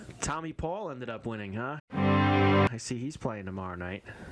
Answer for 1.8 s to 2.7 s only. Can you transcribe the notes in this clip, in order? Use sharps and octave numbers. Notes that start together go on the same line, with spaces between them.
G2 D3 G3 C4